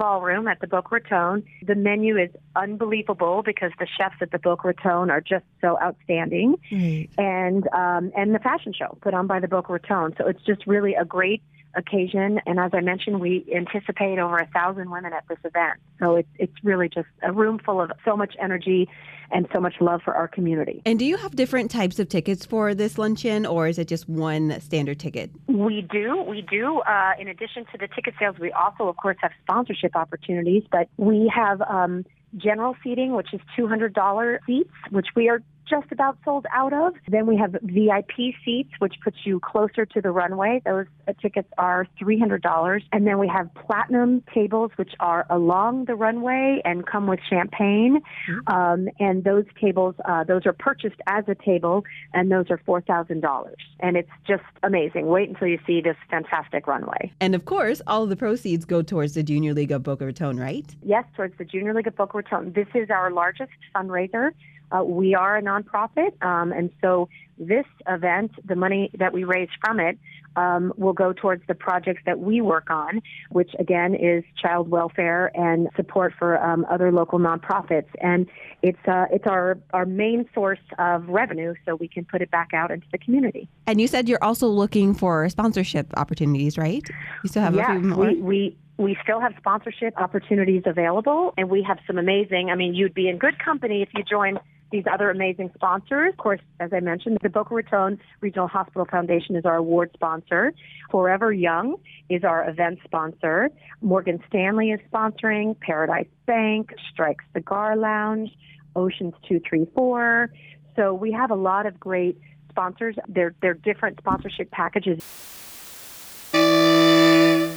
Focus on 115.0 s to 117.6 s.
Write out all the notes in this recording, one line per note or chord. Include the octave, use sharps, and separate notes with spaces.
E3 D5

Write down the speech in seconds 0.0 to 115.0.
ballroom at the Boca Raton. The menu is unbelievable because the chefs at the Boca Raton are just so outstanding, right. and um, and the fashion show put on by the Boca Raton. So it's just really a great occasion. And as I mentioned, we anticipate over a thousand women at this event. So it's, it's really just a room full of so much energy and so much love for our community. And do you have different types of tickets for this luncheon, or is it just one standard ticket? We do. We do. Uh, in addition to the ticket sales, we also, of course, have sponsorship opportunities, but we have um, general seating, which is $200 seats, which we are just about sold out of. Then we have VIP seats, which puts you closer to the runway. Those uh, tickets are $300. And then we have platinum tables, which are along the runway and come with champagne. Mm-hmm. Um, and those tables, uh, those are purchased as a table, and those are $4,000. And it's just amazing. Wait until you see this fantastic runway. And of course, all of the proceeds go towards the Junior League of Boca Raton, right? Yes, towards the Junior League of Boca Raton. This is our largest fundraiser. Uh, we are a nonprofit, um, and so this event, the money that we raise from it, um, will go towards the projects that we work on, which again is child welfare and support for um, other local nonprofits. And it's uh, it's our our main source of revenue, so we can put it back out into the community. And you said you're also looking for sponsorship opportunities, right? You still have yeah, a few more. We, we we still have sponsorship opportunities available, and we have some amazing. I mean, you'd be in good company if you join these other amazing sponsors. Of course, as I mentioned, the Boca Raton Regional Hospital Foundation is our award sponsor. Forever Young is our event sponsor. Morgan Stanley is sponsoring. Paradise Bank, Strike Cigar Lounge, Oceans 234. So we have a lot of great sponsors. There, there are different sponsorship packages